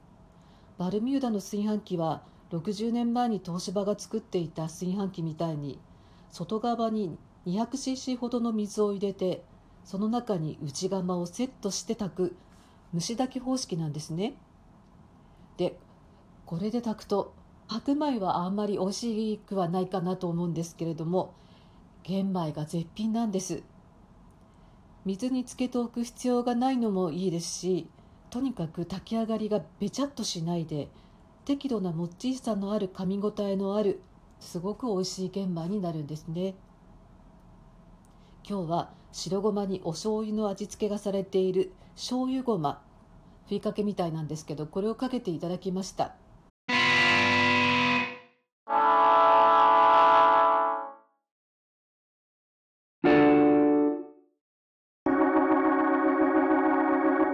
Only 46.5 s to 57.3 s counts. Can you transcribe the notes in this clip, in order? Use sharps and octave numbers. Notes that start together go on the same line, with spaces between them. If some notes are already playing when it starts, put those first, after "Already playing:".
B3 F4
A3 C#4 D4 E4
D4 F4 F#4 A4 D5
C#4 D#4 F#4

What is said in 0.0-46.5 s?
バルミューダの炊飯器は60年前に東芝が作っていた炊飯器みたいに 外側に 200cc ほどの水を入れて その中に内釜をセットして炊く蒸し炊き方式なんですね。でこれで炊くと白米はあんまり美味しくはないかなと思うんですけれども玄米が絶品なんです。水につけておく必要がないのもいいですしとにかく炊き上がりがべちゃっとしないで適度なもっちりさのある噛み応えのあるすごく美味しい玄米になるんですね。今日は白ごまにお醤油の味付けがされている醤油ごまふりかけみたいなんですけどこれをかけていただきました。